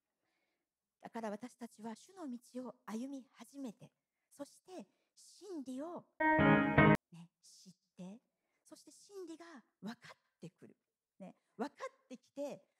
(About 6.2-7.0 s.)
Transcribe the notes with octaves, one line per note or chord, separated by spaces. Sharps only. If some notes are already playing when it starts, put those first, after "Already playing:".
Already playing: D#4
D#3 G#3 C#4
D#3 G#3 D#4